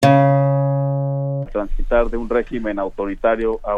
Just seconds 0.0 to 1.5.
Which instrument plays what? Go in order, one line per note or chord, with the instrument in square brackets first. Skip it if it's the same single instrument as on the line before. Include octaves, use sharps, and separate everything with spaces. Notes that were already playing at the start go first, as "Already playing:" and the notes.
[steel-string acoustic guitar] C#3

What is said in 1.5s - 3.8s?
transitar de un régimen autoritario a